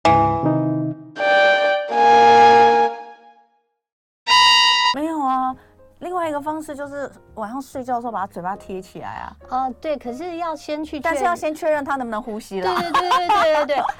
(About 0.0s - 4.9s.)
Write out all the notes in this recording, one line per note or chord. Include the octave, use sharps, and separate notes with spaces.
D2 G#2 C#3 E3
C3 D#3 D#4
D5 G5
A#3 G#5
A#5 B5